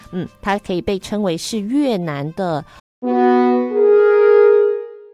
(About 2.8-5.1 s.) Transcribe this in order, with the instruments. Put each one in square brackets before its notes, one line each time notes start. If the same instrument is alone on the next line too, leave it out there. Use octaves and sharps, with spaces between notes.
[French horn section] B3 F#4
G#4 A#4